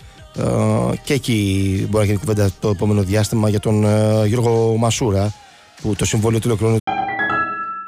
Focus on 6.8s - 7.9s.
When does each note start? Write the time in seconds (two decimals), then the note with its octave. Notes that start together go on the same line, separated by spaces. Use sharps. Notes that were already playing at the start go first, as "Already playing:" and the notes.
6.87 G5
6.98 G5
7.08 B6
7.19 G#6
7.29 E6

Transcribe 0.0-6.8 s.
ε, και εκεί μπορεί να γίνει κουβέντα το επόμενο διάστημα για τον ε, Γιώργο Μασούρα που το συμβόλαιο του ολοκληρώνει